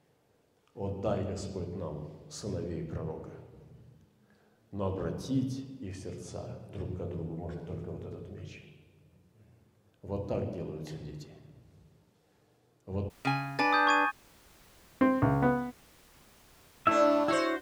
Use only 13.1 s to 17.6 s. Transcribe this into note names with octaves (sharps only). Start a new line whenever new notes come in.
C#3 G#5
D4 B4 G#5 A6
D#6 G6
C#6 G#6 D#7
C4
C#2
B3
A2 A3 D4 E4 E5
E4 F#4 C5 C#5